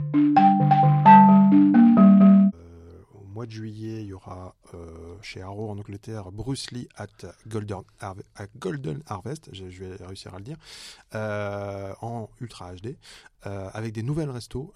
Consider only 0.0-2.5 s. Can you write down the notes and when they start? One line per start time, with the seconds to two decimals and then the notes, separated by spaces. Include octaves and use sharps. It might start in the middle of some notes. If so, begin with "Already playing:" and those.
Already playing: D3
0.14 D4
0.37 G3 G5
0.60 D3
0.71 G5
0.83 D3
1.05 G3 A5
1.29 G3
1.52 D4
1.74 A#3
1.97 G3
2.20 G3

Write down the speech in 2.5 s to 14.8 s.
au mois de juillet, il y aura chez Arrow en Angleterre Bruce Lee at Golden, Golden Harvest. Je, vais réussir à le dire en Ultra HD avec des nouvelles restos.